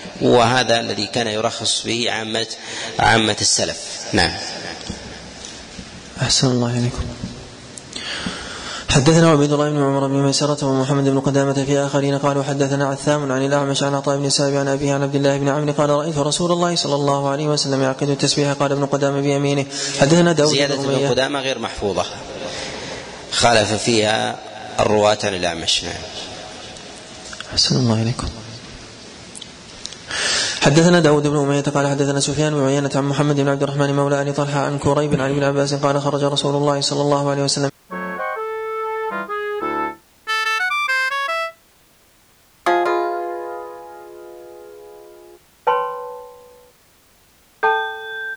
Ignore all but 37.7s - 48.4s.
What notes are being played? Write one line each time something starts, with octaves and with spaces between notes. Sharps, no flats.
F2 F#3 A3 C#5
C5 D#5 F#5 G5 C#6
A4
E3 G3 D#4 F4
G#4
D2 E4 A4
A4
A4
F#5
D6
C5
C#5
E5
F3 F4 G#4 D#5
F4 G#4 B4 D#5
B4 C#5 G5 A5 B5 C6
A4 G5 A5 G6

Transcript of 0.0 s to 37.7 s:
وهذا الذي كان يرخص به عامة عامة السلف. نعم. أحسن الله إليكم. حدثنا عبيد الله بن عمر بن ميسرة ومحمد بن قدامة في آخرين قالوا حدثنا عثام عن الأعمش عن عطاء بن سابع عن أبيه عن عبد الله بن عمرو قال رأيت رسول الله صلى الله عليه وسلم يعقد التسبيح قال ابن قدامة بيمينه. حدثنا داود زيادة ابن قدامة غير محفوظة. خالف فيها الرواة عن الأعمش نعم. أحسن الله إليكم. حدثنا داود بن أمية قال حدثنا سفيان بن عيينة عن محمد بن عبد الرحمن مولى أبي طلحة عن كريب عن ابن عباس قال خرج رسول الله صلى الله عليه وسلم